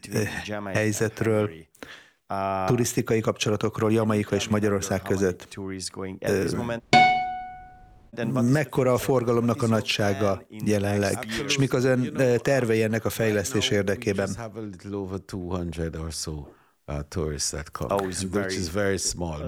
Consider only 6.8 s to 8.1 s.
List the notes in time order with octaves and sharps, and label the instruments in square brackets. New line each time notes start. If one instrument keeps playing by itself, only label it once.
[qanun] F#5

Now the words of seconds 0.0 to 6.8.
eh, helyzetről, turisztikai kapcsolatokról Jamaika és Magyarország között. Eh,